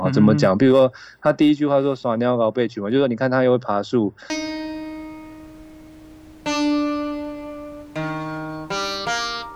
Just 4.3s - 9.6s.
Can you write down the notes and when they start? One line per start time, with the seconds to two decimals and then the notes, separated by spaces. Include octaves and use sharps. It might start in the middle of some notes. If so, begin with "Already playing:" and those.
Already playing: D#4
6.46 D4
7.96 D#3
8.70 G3
9.07 A#3